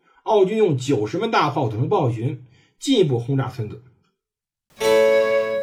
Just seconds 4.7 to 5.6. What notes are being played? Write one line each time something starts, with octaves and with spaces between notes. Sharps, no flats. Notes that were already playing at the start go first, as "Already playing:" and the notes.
A3 E4 C#5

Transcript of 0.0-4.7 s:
奥军用九十门大炮组成炮群，进一步轰炸村子。